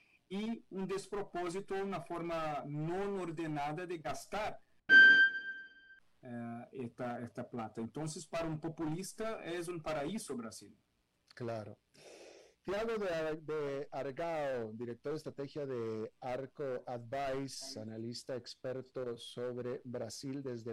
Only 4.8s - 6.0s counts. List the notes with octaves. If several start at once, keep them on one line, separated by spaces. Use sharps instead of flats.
G6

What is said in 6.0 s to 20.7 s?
uh, esta, esta plata. Entonces, para un populista es un paraíso Brasil. Claro. Tiago de, de, Argao, director de estrategia de Arco Advice, analista experto sobre Brasil desde